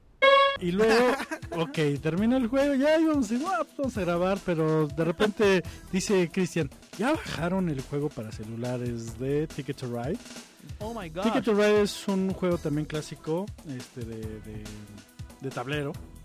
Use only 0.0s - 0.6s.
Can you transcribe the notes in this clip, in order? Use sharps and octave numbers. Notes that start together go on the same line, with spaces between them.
C#5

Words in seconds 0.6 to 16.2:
Y luego, ok, termina el juego, ya íbamos, a decir, "Ah, pues vamos a grabar, pero de repente dice Cristian, ¿ya bajaron el juego para celulares de Ticket to Ride? oh my god. Ticket to Ride es un juego también clásico este, de, de- de tablero,